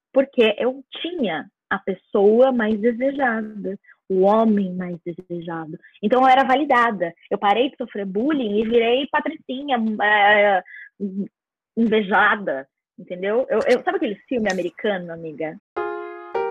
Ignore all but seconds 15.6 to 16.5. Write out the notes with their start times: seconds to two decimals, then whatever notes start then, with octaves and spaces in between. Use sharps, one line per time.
15.76 F4 G#4
16.34 G4 A#4